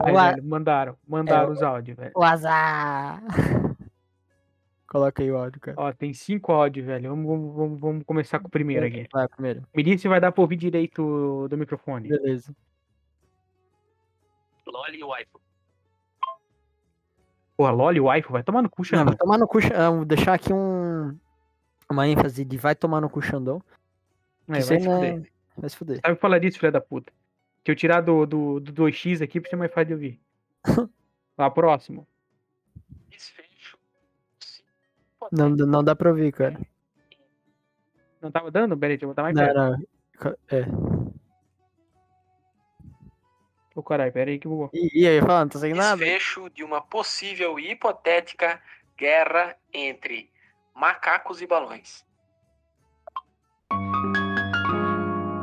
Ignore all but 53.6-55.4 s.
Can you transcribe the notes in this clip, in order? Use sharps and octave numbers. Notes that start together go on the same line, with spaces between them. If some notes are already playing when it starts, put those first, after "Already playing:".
G2 C#6
D#6
G3
G#6
G2 G#6
F6
C#6
F3 G#3 D#6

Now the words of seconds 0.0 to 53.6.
Aí, O, a- velho, mandaram, mandaram É, os áudios, velho. o azar. Coloca aí o áudio, cara. Ó, tem cinco áudios, velho. Vamos, vamos, vamos, começar com o primeiro aqui. Vai, primeiro. Me diz se vai dar pra ouvir direito do microfone. Beleza. LOL e waifu. Porra, LOL e o iPhone vai tomar no cu, Não, Xandão. vai tomar no cu, ah, vou deixar aqui um, uma ênfase de vai tomar no cu, Xandão. É, Isso vai se não fuder. é... Vai se fuder. Sabe falar disso, filha da puta? Deixa eu tirar do, do, do 2x aqui pra ser mais fácil de ouvir. Lá, próximo. Desfecho. Não, não dá pra ouvir, cara. Não tava dando? Pera aí, deixa eu botar mais Não, perto. não. É. Ô, caralho, pera aí que eu vou. E, e aí, falando, não tô sem nada. Desfecho de uma possível e hipotética guerra entre macacos e balões.